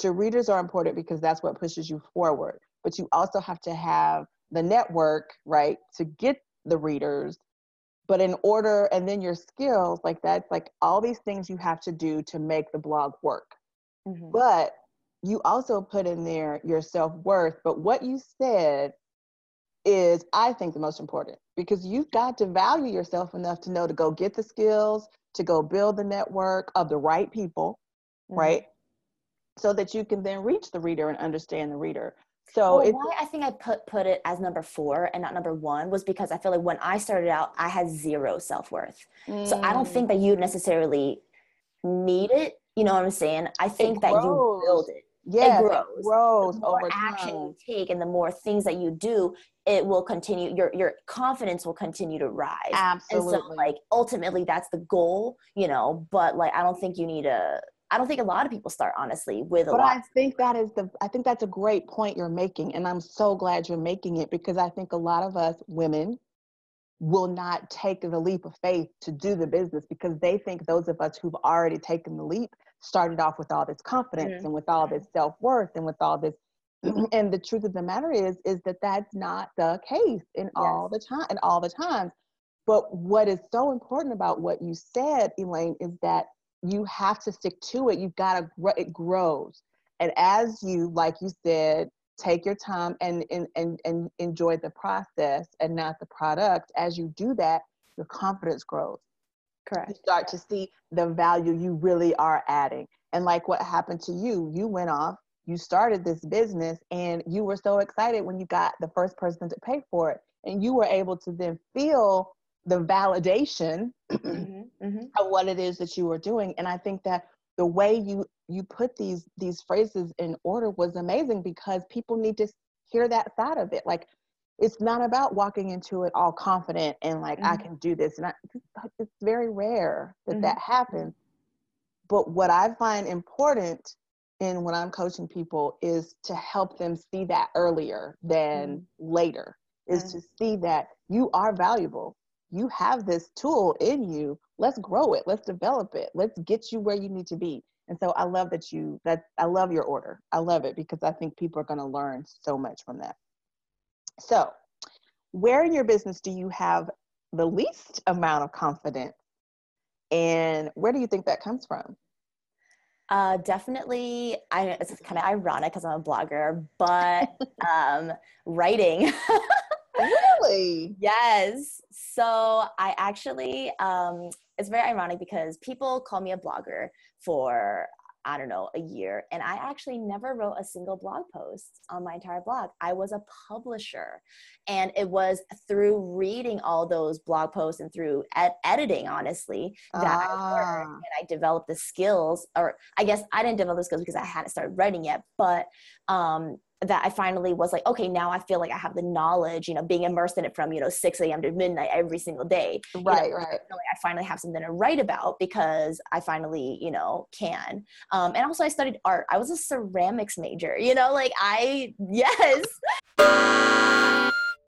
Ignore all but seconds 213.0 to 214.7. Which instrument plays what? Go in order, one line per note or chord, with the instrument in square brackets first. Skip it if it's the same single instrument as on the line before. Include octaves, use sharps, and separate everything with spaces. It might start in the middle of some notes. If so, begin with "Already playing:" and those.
[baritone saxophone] A2 [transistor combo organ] B3 C#4 G4 [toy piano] A4 D5 [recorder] F6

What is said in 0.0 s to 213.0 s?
your readers are important because that's what pushes you forward but you also have to have the network, right, to get the readers. But in order, and then your skills, like that's like all these things you have to do to make the blog work. Mm-hmm. But you also put in there your self worth. But what you said is, I think, the most important because you've got to value yourself enough to know to go get the skills, to go build the network of the right people, mm-hmm. right? So that you can then reach the reader and understand the reader. So well, why I think I put put it as number four and not number one was because I feel like when I started out, I had zero self worth. Mm. So I don't think that you necessarily need it. You know what I'm saying? I think that you build it. Yeah, it grows. It grows the more action time. you take and the more things that you do, it will continue. Your your confidence will continue to rise. Absolutely. And so, like ultimately, that's the goal. You know, but like I don't think you need a I don't think a lot of people start honestly with a but lot. I think that is the I think that's a great point you're making and I'm so glad you're making it because I think a lot of us women will not take the leap of faith to do the business because they think those of us who've already taken the leap started off with all this confidence mm-hmm. and with all this self-worth and with all this and the truth of the matter is is that that's not the case in yes. all the time and all the times but what is so important about what you said elaine is that you have to stick to it. You've got to, it grows. And as you, like you said, take your time and, and, and, and enjoy the process and not the product, as you do that, your confidence grows. Correct. You start to see the value you really are adding. And like what happened to you, you went off, you started this business, and you were so excited when you got the first person to pay for it. And you were able to then feel the validation mm-hmm, mm-hmm. of what it is that you were doing and i think that the way you you put these these phrases in order was amazing because people need to hear that side of it like it's not about walking into it all confident and like mm-hmm. i can do this and I, it's very rare that mm-hmm. that happens. But what i find important in when i'm coaching people is to help them see that earlier than mm-hmm. later is to see that you are valuable. You have this tool in you. Let's grow it. Let's develop it. Let's get you where you need to be. And so i love that you that i love your order. I love it because i think people are going to learn so much from that so where in your business do you have the least amount of confidence and where do you think that comes from uh, definitely, I, it's kind of ironic because I'm a blogger, but um, writing. really? Yes. So I actually, um, it's very ironic because people call me a blogger for I don't know, a year. And I actually never wrote a single blog post on my entire blog. I was a publisher. And it was through reading all those blog posts and through ed- editing, honestly, that ah. I learned and I developed the skills. Or I guess I didn't develop the skills because I hadn't started writing yet. But um, that I finally was like, okay, now I feel like I have the knowledge, you know, being immersed in it from, you know, 6 a.m. to midnight every single day. Right, you know, right. I like I finally have something to write about because I finally, you know, can. Um, and also I studied art. I was a ceramics major, you know, like I, yes.